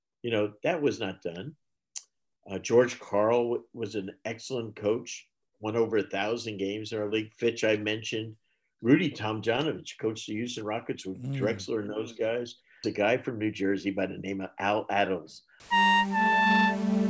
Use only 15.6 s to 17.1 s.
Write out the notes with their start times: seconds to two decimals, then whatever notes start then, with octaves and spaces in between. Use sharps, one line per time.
15.71 G3 A#5
16.13 A3 A5